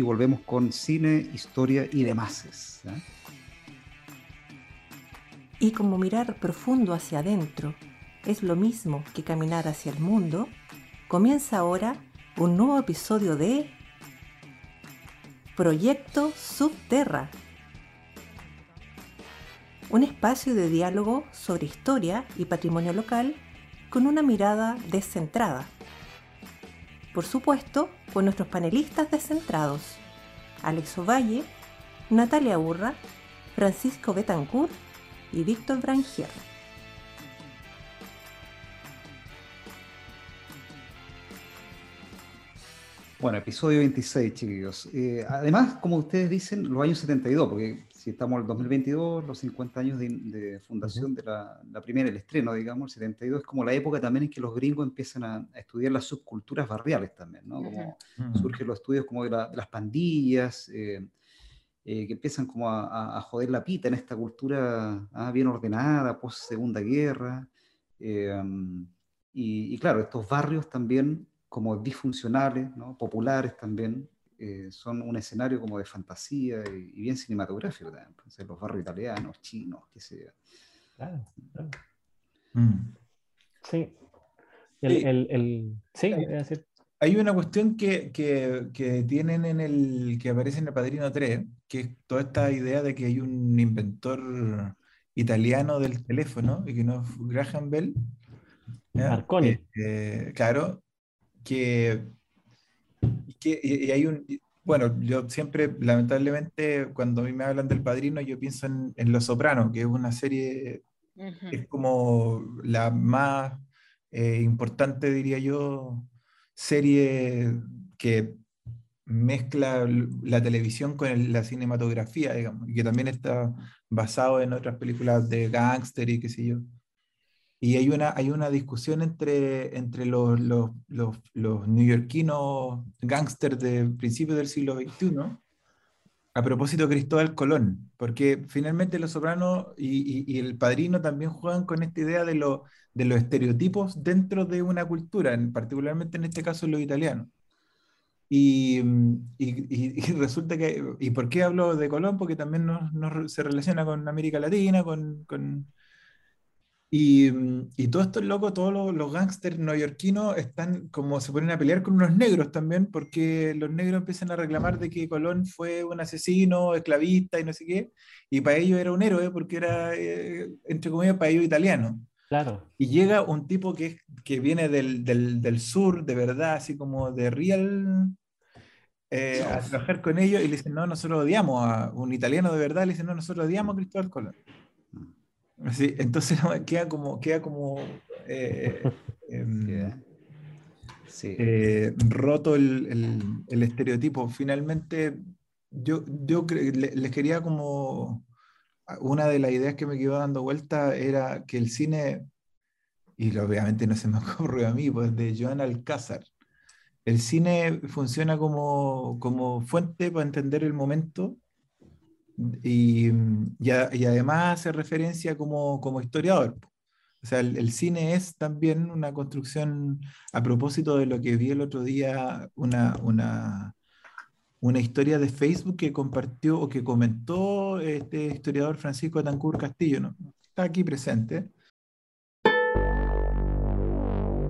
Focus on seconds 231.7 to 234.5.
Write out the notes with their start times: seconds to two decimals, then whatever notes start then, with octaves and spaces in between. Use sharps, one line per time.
232.45 A4
232.75 G1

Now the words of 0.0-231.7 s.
volvemos con cine, historia y demás. Y como mirar profundo hacia adentro es lo mismo que caminar hacia el mundo, comienza ahora un nuevo episodio de Proyecto Subterra. Un espacio de diálogo sobre historia y patrimonio local con una mirada descentrada. Por supuesto, con nuestros panelistas descentrados, Alex Ovalle, Natalia Urra, Francisco Betancourt y Víctor Brangier. Bueno, episodio 26, chiquillos. Eh, además, como ustedes dicen, los años 72, porque si estamos en el 2022, los 50 años de, fundación de la, primera, el estreno, digamos, el 72 es como la época también en que los gringos empiezan a, estudiar las subculturas barriales también, ¿no? Como surgen los estudios como de, las pandillas, eh, eh, que empiezan como a, joder la pita en esta cultura ah, bien ordenada, post Segunda Guerra. y, claro, estos barrios también como disfuncionales, ¿no? populares también, eh, son un escenario como de fantasía y, bien cinematográfico también. Entonces, los barrios italianos, chinos, qué sé yo. Claro, claro. Mm. Sí. El, el, sí, hay, decir. hay una cuestión que, que, que, tienen en el que aparece en el Padrino 3, que es toda esta idea de que hay un inventor italiano del teléfono y que no es Graham Bell. Marconi. Eh, eh, claro, que, que y hay un, bueno, yo siempre, lamentablemente, cuando a mí me hablan del Padrino, yo pienso en, en Los Sopranos, que es una serie, es como la más eh, importante, diría yo, serie que mezcla la televisión con la cinematografía, digamos, y que también está basado en otras películas de gángster y qué sé yo. Y hay una, hay una discusión entre, entre los, los, los, los neoyorquinos gángsters de principios del siglo XXI a propósito de Cristóbal Colón, porque finalmente Los Sopranos y, El Padrino también juegan con esta idea de, lo, de los estereotipos dentro de una cultura, en, particularmente en este caso los italianos. Y, y, resulta que, ¿y por qué hablo de Colón? Porque también se relaciona con América Latina, con, con y, y todos estos locos, todos los, los gángsters neoyorquinos están como se ponen a pelear con unos negros también, porque los negros empiezan a reclamar de que Colón fue un asesino, esclavista y no sé qué, y para ellos era un héroe porque era, eh, entre comillas, para ellos italiano. Claro. Y llega un tipo que, que viene del, del, del sur, de verdad, así como de real, eh, a trabajar con ellos y le dicen, no, nosotros odiamos a un italiano de verdad, le dicen, no, nosotros odiamos a Cristóbal Colón. Sí, entonces queda como, queda como eh, eh, Sí. eh, roto el, el- el estereotipo. Finalmente, yo, yo les quería como, una de las ideas que me quedó dando vuelta era que el cine, y obviamente no se me ocurrió a mí, pues de Joan Alcázar, el cine funciona como, como fuente para entender el momento y, y a- y además hace referencia como, como historiador. O sea, el, el cine es también una construcción, a propósito de lo que vi el otro día, una, una, una historia de Facebook que compartió o que comentó este historiador Francisco Atancur Castillo, ¿no? Está aquí presente.